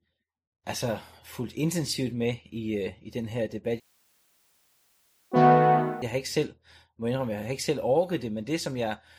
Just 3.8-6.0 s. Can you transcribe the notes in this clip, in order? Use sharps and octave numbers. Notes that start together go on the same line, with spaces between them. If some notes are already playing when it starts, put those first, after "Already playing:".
D#3 A3 B3 F#4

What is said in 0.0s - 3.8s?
altså fuldt intensivt med i, øh, i den her debat.